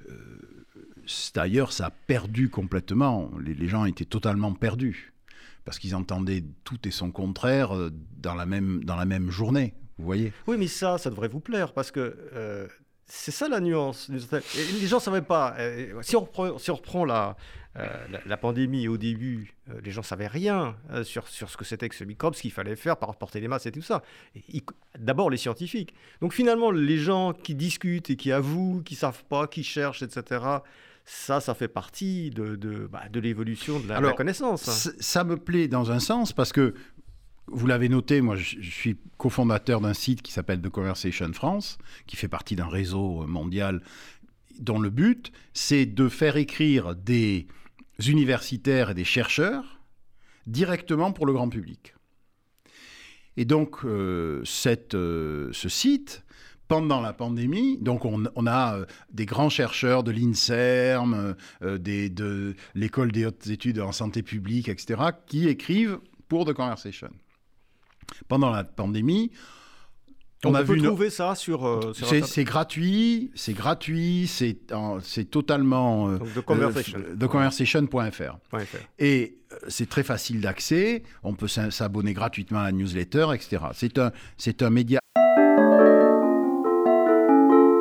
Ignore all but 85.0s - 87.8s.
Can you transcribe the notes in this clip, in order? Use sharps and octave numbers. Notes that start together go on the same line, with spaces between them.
B3 E5
D4 G4
A3 C#5
D5
D4 F#4 A4
D#5
A#3 D#5
C#4 F4
C4
F4 A4
B3 E5
E4 A4
C#4
F4 A4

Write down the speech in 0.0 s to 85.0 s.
euh, D'ailleurs, ça a perdu complètement. Les, gens étaient totalement perdus parce qu'ils entendaient tout et son contraire euh, dans la même, journée. Vous voyez Oui, mais ça, ça devrait vous plaire parce que euh, c'est ça la nuance. Les gens ne savaient pas. si, on reprend, si on reprend la, euh, la, la pandémie au début, euh, les gens ne savaient rien euh, sur, sur ce que c'était que ce microbe, ce qu'il fallait faire par porter les masques et tout ça. D'abord les scientifiques. Donc finalement, les gens qui discutent et qui avouent, qui savent pas, qui cherchent, etc., ça, ça fait partie de, de, bah, de l'évolution de la, Alors, la connaissance. Ça, ça me plaît dans un sens parce que vous l'avez noté, moi je, suis cofondateur d'un site qui s'appelle The Conversation France, qui fait partie d'un réseau mondial dont le but c'est de faire écrire des universitaires et des chercheurs directement pour le grand public. Et donc euh, euh, ce site pendant la pandémie, donc on, a euh, des grands chercheurs de l'INSERM, de l'école des hautes études en santé publique, etc., qui écrivent pour The Conversation. Pendant la pandémie, on, on a peut vu une- trouver ça sur, euh, sur c'est gratuit, c'est gratuit, c'est en- c'est totalement euh, Donc, The Conversation. euh, theconversation.fr. Fr. Et euh, c'est très facile d'accès, on peut s'abonner gratuitement à la newsletter, etc. C'est un, c'est un média